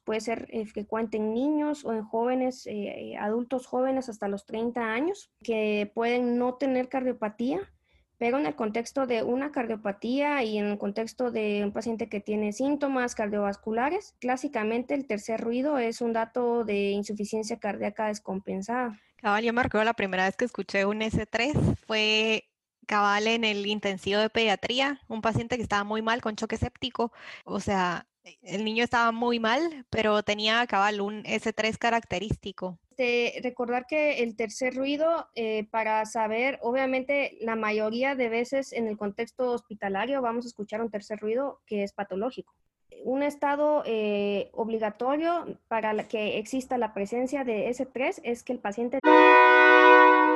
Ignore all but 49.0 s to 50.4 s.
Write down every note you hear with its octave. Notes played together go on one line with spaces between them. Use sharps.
D#4 F#4 B4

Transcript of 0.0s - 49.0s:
Puede ser eh, frecuente en niños o en jóvenes, eh, adultos jóvenes hasta los 30 años, que pueden no tener cardiopatía, pero en el contexto de una cardiopatía y en el contexto de un paciente que tiene síntomas cardiovasculares, clásicamente el tercer ruido es un dato de insuficiencia cardíaca descompensada. Cabal, yo me recuerdo la primera vez que escuché un S3 fue cabal en el intensivo de pediatría, un paciente que estaba muy mal con choque séptico, o sea, el niño estaba muy mal, pero tenía cabal un S3 característico. De recordar que el tercer ruido, eh, para saber, obviamente la mayoría de veces en el contexto hospitalario vamos a escuchar un tercer ruido que es patológico. Un estado eh, obligatorio para que exista la presencia de S3 es que el paciente